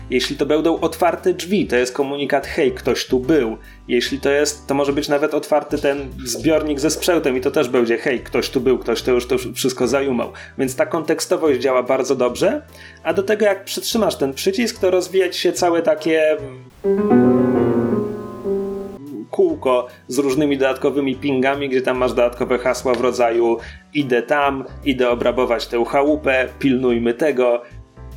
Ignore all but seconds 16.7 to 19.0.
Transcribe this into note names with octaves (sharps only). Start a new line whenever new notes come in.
G3
G#3
B2 B3
C3 C4
C#3 C#4
A#2 A#3
A#2 A#3
G#3
G3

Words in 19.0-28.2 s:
kółko z różnymi dodatkowymi pingami, gdzie tam masz dodatkowe hasła w rodzaju idę tam, idę obrabować tę chałupę, pilnujmy tego